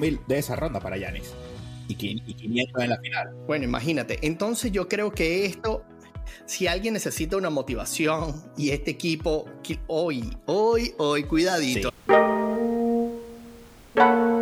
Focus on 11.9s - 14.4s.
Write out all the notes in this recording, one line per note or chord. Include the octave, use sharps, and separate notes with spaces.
A3 G4 A#4 D#5
A#3
A#3 A4 C#5 F#5 B5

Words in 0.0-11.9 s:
mil de esa ronda para Yanis. Y, 500 en la final. Bueno, imagínate. Entonces yo creo que esto, si alguien necesita una motivación y este equipo, hoy, hoy, hoy, cuidadito